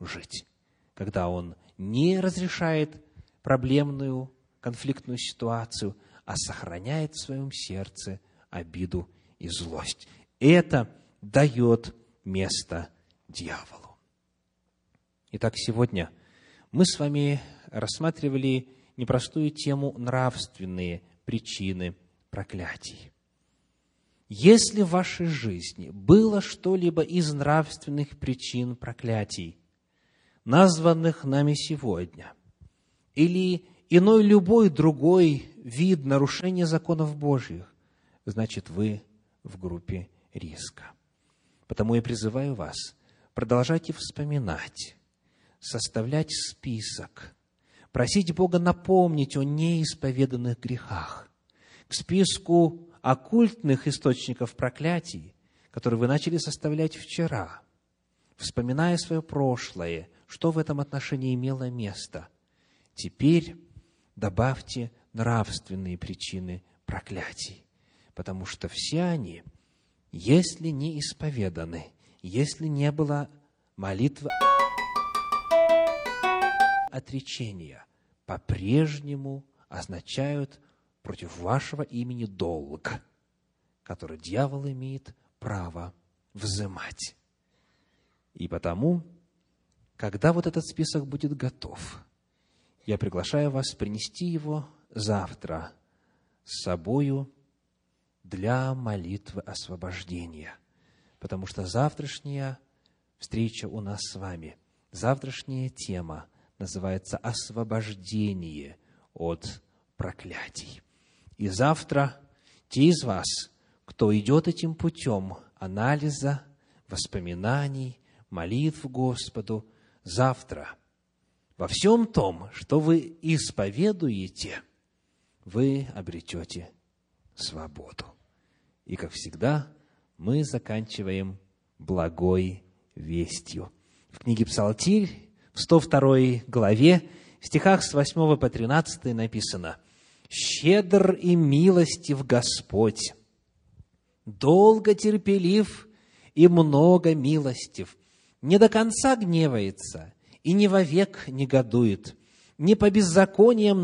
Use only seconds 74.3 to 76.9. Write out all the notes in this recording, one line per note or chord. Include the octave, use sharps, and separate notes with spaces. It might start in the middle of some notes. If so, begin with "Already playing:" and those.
Already playing: F#5
C#5
B5
B5
D6
D6
D6
E4
E4
D5
B4
F#4
G5
G5